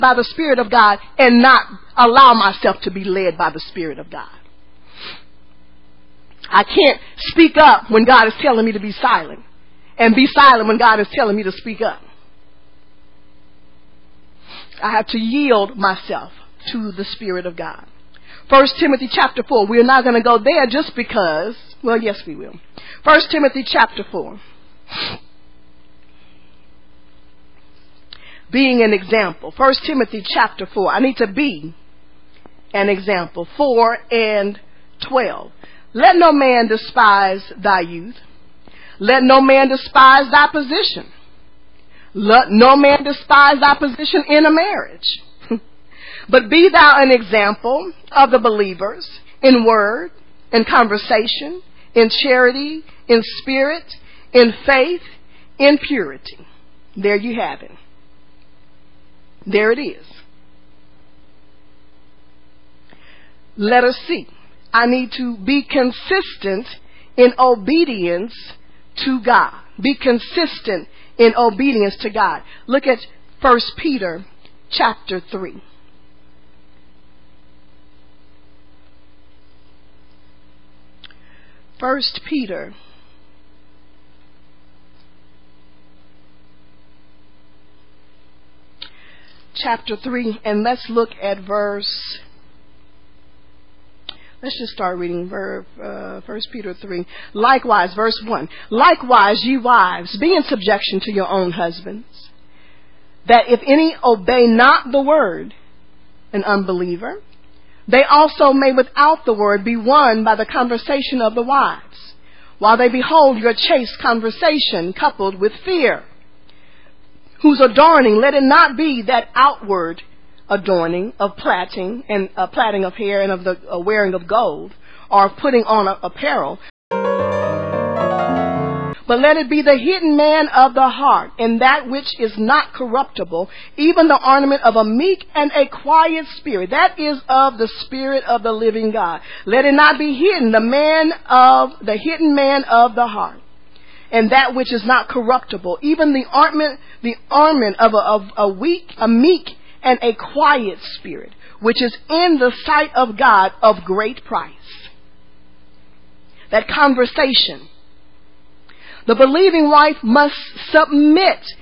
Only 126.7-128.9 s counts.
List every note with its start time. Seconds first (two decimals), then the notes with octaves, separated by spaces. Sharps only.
126.91 G3 A#4 C5
127.04 B4 C#5
127.19 G2 C5 D5
127.32 D5
127.42 D#3 D#5
127.53 D5
127.63 D#5
127.72 A#3 C5 D5
127.96 E5
128.00 F3 C#5 D#5
128.10 F#5
128.18 D#5 F5
128.28 F2
128.36 E5 F#5
128.55 D3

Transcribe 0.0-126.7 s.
by the Spirit of God and not allow myself to be led by the Spirit of God. I can't speak up when God is telling me to be silent and be silent when God is telling me to speak up. I have to yield myself to the Spirit of God. First Timothy chapter 4. We're not going to go there just because, well, yes, we will. First Timothy chapter 4. being an example. First Timothy chapter 4. I need to be an example. 4 and 12. Let no man despise thy youth. Let no man despise thy position. Let no man despise thy position in a marriage. but be thou an example of the believers in word, in conversation, in charity, in spirit, in faith, in purity. There you have it. There it is. Let us see. I need to be consistent in obedience to God. Be consistent in obedience to God. Look at 1 Peter chapter 3. First Peter chapter 3 and let's look at verse Let's just start reading verse, uh, 1 Peter 3. Likewise, verse 1. Likewise, ye wives, be in subjection to your own husbands, that if any obey not the word, an unbeliever, they also may without the word be won by the conversation of the wives, while they behold your chaste conversation coupled with fear, whose adorning let it not be that outward adorning of plaiting and uh, plaiting of hair and of the uh, wearing of gold or of putting on a, apparel,